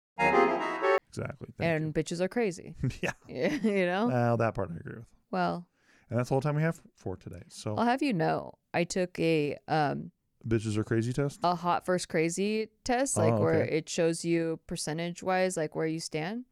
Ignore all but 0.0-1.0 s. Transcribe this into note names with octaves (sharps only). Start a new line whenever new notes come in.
E2 D#3 F#3 F5 G#5 A#5
A#3 C4 F4 G4 G#4
F3 E4
D#4 E4 F#4 E5 A#5
F#4 G4 A4 C#5